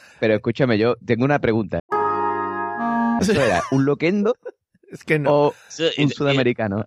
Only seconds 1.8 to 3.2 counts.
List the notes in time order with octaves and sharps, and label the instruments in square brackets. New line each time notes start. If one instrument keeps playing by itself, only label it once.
[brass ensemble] G2 F4 A#5 [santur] G#4
[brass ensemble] D3 [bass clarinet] A#3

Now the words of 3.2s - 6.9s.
¿Eso era un loquendo Es que no. o Eso- eh, un sudamericano?